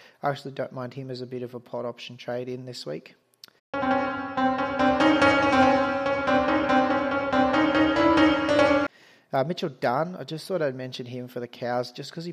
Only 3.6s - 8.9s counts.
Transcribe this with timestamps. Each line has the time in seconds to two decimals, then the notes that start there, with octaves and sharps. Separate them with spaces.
3.74 C#4
3.82 C4
3.91 C#4
4.37 C4
4.58 C#4
4.79 C4 D4
5.00 C#4 D#4
5.22 C#4 D#4
5.42 C#4
5.52 C4
5.63 C#4
6.06 C#4
6.27 C4 D4
6.48 C#4 D#4
6.69 C4 D4
6.90 C#4
7.11 C#4
7.32 C4 D4
7.53 C#4 D#4
7.75 C#4 D#4
7.96 D4 E4
8.17 C#4 D#4
8.49 D4
8.59 C#4